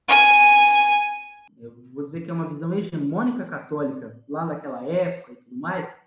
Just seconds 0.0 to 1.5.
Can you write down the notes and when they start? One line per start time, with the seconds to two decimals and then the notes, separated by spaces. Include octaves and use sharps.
0.08 G#5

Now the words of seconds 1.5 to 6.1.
Eu vou dizer que é uma visão hegemônica católica lá naquela época e tudo mais